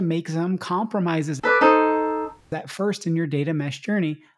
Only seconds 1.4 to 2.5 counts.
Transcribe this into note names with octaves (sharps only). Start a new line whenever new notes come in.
A4 B4 D5
D#4 A4 C5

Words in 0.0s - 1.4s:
make some compromises